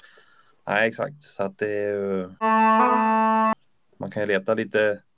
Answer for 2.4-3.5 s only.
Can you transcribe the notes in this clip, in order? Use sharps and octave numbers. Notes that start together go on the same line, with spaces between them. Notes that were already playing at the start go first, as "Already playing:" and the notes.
Already playing: A3
B3
A3